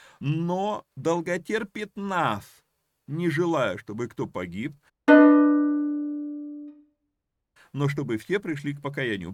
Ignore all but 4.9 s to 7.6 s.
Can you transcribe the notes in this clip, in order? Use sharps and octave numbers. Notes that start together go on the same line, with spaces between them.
D4 B4 D#5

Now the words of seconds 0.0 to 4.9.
но долготерпит нас, не желая, чтобы кто погиб,